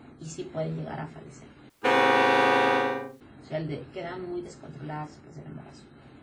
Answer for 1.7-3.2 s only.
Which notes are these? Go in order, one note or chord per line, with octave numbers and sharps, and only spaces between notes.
A2 C#3 B3 C4 G4